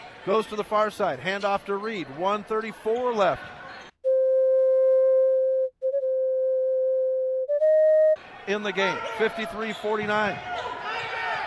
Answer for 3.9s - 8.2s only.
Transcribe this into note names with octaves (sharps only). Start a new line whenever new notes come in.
C5
C5
C#5
C5
D5
D#5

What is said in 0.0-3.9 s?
goes to the far side, hand off to Reed. 134 left